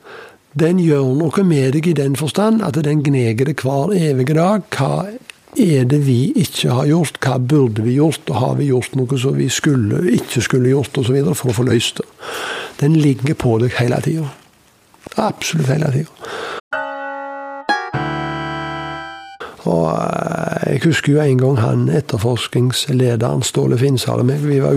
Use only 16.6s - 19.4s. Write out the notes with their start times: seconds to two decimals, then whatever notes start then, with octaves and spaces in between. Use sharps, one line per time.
16.73 C#4 D#5 A5 F#6
17.69 F#4 G4 A#4 G#5
17.93 D2 D3 E3 E4 G5 F#6 G6